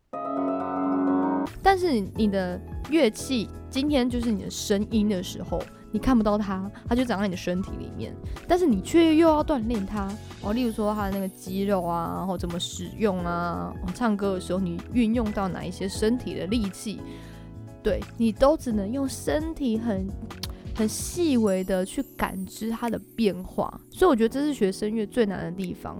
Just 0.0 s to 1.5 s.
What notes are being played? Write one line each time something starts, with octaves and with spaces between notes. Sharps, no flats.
C#3 D#5
E5
F#2 F#5
E5
F#2 F#5
G#4
G#3
F#4
F#2 C#4
D#4